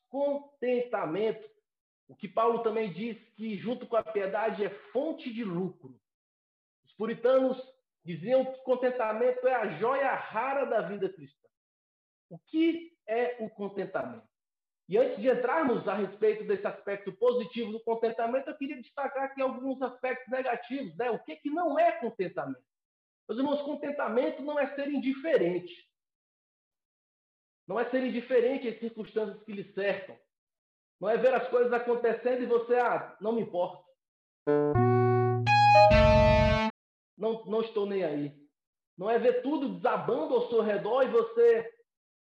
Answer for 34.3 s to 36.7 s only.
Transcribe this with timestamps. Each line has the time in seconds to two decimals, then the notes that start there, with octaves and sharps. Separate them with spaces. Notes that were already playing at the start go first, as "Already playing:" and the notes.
34.47 D3
34.75 A#2 B3 F#4
35.47 G#5
35.75 D#5
35.91 F#1 C2 A2 A3